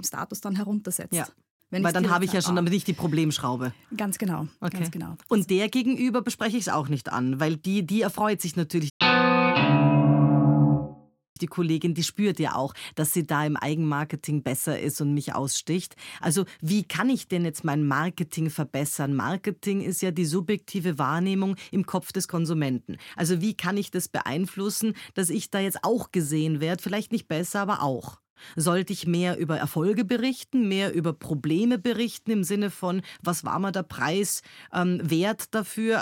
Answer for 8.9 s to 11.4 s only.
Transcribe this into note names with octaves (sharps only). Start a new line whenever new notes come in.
F3 B3
D2 C#3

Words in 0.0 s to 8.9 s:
Status dann heruntersetzt. Ja. Wenn Weil dann habe ich ja schon damit nicht die Problemschraube. Ganz genau, okay. ganz genau. Und der gegenüber bespreche ich es auch nicht an, weil die, die erfreut sich natürlich,